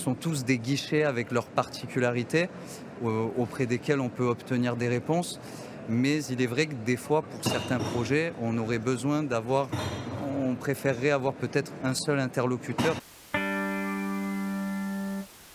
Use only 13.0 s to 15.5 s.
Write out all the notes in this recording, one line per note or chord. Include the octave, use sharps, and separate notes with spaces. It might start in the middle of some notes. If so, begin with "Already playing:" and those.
G3 D4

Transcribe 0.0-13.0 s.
sont tous des guichets avec leurs particularités auprès desquels on peut obtenir des réponses. Mais il est vrai que des fois, pour certains projets, on aurait besoin d'avoir, on préférerait avoir peut-être un seul interlocuteur